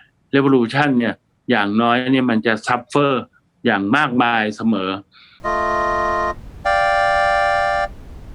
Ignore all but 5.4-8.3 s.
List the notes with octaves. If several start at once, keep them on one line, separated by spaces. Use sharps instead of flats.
A3 F4 D#5
D5 F5 G5